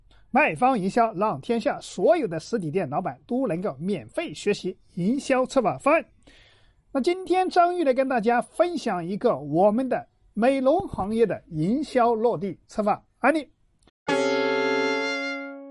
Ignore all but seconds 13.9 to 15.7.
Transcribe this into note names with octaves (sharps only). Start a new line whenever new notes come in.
C3 C#4 A4 F5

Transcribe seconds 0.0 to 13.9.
卖方营销让天下所有的实体店老板都能够免费学习营销策划方案。那今天张玉来跟大家分享一个我们的美容行业的营销落地策划案例。